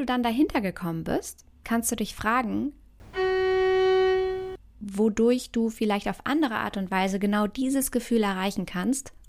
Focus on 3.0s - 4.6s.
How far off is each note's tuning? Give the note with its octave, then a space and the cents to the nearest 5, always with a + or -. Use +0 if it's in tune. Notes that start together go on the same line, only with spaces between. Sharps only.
F#4 +25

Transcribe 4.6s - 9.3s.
wodurch du vielleicht auf andere Art und Weise genau dieses Gefühl erreichen kannst,